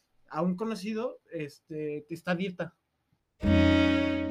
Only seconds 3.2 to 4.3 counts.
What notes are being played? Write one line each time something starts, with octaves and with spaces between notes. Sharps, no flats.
F2 G#3 C#4 D#4